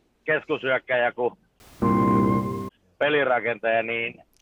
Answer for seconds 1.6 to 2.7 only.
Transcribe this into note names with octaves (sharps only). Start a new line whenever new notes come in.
C2 G2 A#2 C6